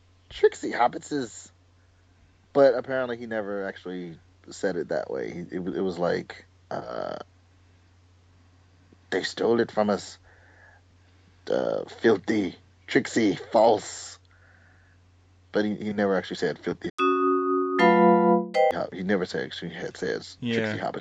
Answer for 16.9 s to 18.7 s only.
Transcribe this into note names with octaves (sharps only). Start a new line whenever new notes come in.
C#4 F#4 D#6
F#3 A3 F4 B4 F5 B5
B4 C5 D#5 G5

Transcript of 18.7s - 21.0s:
Hob- He never said actually had says Yeah, Tricksy Hobbits.